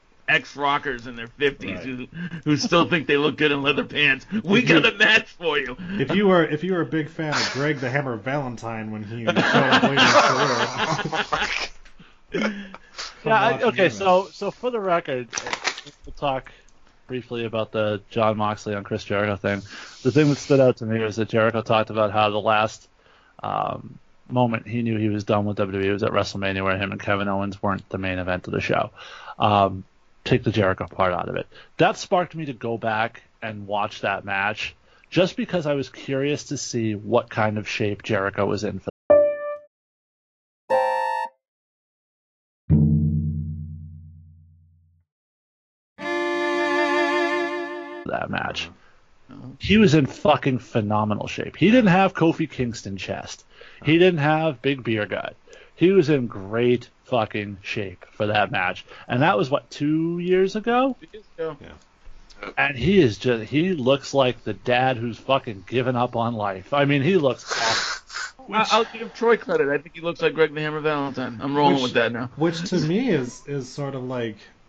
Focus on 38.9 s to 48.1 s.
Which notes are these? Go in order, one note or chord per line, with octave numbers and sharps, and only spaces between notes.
D5
C5 E5 G5 A5 A#5
F2 D3 D#3 A3
D4 F4